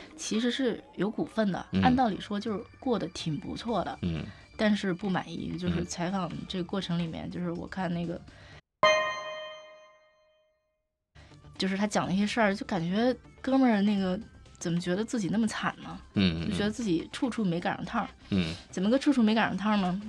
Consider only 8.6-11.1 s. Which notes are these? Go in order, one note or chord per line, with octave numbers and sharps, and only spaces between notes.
D#5 C6